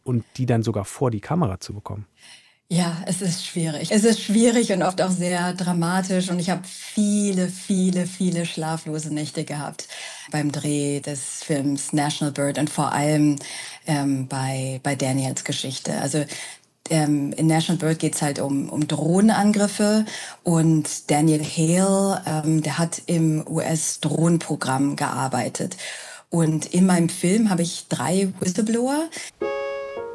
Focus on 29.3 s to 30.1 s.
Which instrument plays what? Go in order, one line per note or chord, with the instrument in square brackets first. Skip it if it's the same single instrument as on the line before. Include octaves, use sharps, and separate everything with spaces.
[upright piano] G#4 [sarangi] C#5
[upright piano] A#4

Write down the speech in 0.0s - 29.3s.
und die dann sogar vor die Kamera zu bekommen. Ja, es ist schwierig. Es ist schwierig und oft auch sehr dramatisch und ich habe viele, viele, viele schlaflose Nächte gehabt beim Dreh des Films National Bird und vor allem ähm, bei, bei Daniels Geschichte. Also ähm, in National Bird geht's halt um, um Drohnenangriffe und Daniel Hale, ähm, der hat im US-Drohnenprogramm gearbeitet. Und in meinem Film habe ich drei Whistleblower,